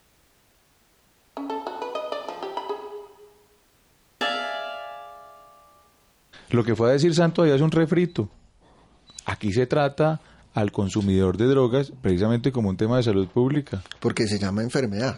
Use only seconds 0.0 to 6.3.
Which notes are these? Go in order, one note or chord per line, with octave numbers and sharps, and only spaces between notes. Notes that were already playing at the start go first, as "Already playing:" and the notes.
C#4
A4
F#4
B4
D#5
D5
F3
G4
B5
G#4
G#4 D5 E5 F5